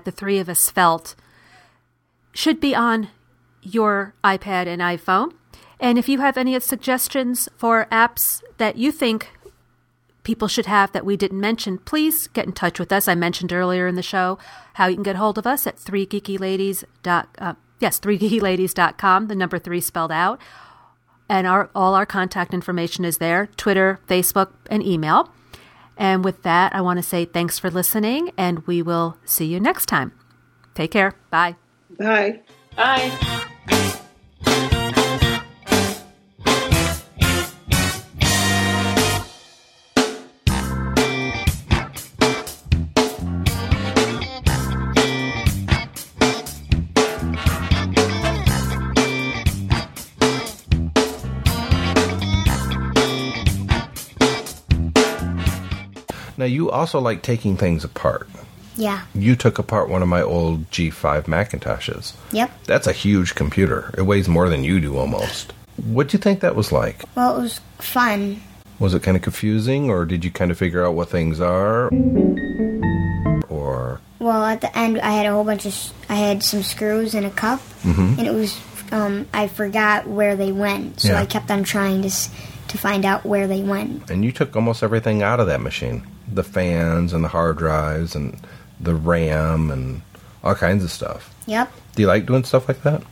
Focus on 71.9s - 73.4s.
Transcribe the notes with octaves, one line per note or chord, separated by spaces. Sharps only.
D#2 G#2 B3 C4
F#3 G#3 A#3 C#4 D4 F#4
A#6
A3
G1 F#2 A#2 E3 A5 A#6
G1 C2 D#3 A3 E5 C6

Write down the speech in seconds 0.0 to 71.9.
the three of us felt should be on your iPad and iPhone. And if you have any suggestions for apps that you think people should have that we didn't mention, please get in touch with us. I mentioned earlier in the show how you can get hold of us at 3geekyladies. Uh, yes, 3geekyladies.com, the number 3 spelled out and our all our contact information is there Twitter, Facebook, and email. And with that, I want to say thanks for listening, and we will see you next time. Take care. Bye. Bye. Bye. Now, you also like taking things apart. Yeah. You took apart one of my old G5 Macintoshes. Yep. That's a huge computer. It weighs more than you do almost. What do you think that was like? Well, it was fun. Was it kind of confusing, or did you kind of figure out what things are,